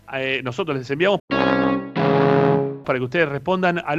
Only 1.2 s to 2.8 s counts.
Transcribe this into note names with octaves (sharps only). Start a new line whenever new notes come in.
C2 C#4
G#2 C#3 E3